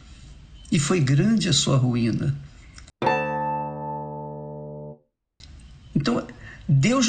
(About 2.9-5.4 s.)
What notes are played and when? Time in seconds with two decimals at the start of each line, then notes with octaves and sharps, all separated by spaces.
3.02 D2 A5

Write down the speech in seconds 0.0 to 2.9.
E foi grande a sua ruína.